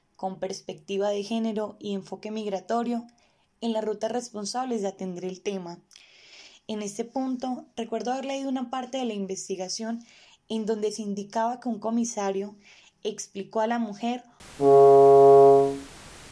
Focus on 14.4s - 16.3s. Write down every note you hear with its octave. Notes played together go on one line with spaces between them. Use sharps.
C#3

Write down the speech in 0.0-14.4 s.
con perspectiva de género y enfoque migratorio en las rutas responsables de atender el tema. En este punto, recuerdo haber leído una parte de la investigación en donde se indicaba que un comisario explicó a la mujer